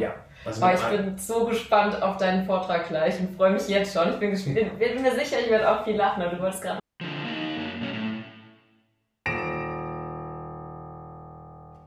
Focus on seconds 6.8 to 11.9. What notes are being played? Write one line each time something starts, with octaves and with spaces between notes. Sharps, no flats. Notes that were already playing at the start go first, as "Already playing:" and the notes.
D3 F3
A#3 D#4
F#2 A#3
B1 C#4
A2
D#1 A#6 D7 E7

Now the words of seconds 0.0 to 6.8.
Ja. Also oh, ich bin so gespannt auf deinen Vortrag gleich und freue mich jetzt schon. Ich bin, bin, bin mir sicher, ich werde auch viel lachen, aber du wolltest gerade